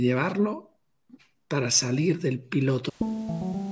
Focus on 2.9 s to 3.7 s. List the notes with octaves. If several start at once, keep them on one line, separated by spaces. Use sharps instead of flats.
A3
E3
F#3
G3